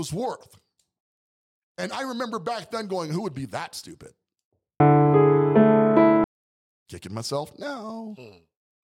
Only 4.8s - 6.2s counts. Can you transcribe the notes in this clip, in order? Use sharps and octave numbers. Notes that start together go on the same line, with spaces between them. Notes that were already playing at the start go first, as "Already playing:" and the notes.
Already playing: D3 E4
G#4
A3
E4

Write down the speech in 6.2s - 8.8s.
Kicking myself? No. Hmm.